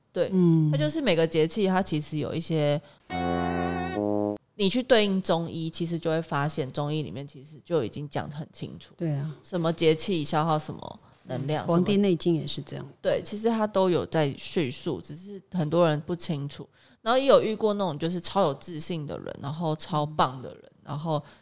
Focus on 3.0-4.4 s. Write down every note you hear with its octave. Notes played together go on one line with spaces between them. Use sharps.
F2 F#4
G#2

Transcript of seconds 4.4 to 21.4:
你去对应中医，其实就会发现中医里面其实就已经讲得很清楚。对啊，什么节气消耗什么能量，《黄帝内经》也是这样。对，其实他都有在叙述，只是很多人不清楚。然后也有遇过那种就是超有自信的人，然后超棒的人，然后